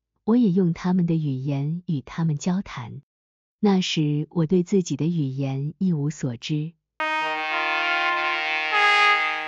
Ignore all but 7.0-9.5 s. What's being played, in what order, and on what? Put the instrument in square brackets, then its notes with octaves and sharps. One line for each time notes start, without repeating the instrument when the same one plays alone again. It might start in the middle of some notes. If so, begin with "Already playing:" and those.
Already playing: [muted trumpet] D#4
[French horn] D#3
[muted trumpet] F4
[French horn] D#3
[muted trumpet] G#4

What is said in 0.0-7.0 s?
我也用他们的语言与他们交谈。那时我对自己的语言一无所知，